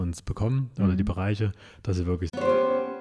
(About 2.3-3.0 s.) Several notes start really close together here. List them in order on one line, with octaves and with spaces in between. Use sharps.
B3 C#5 C5 G4 C#4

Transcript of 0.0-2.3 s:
uns bekommen mhm. oder die Bereiche, dass sie wirklich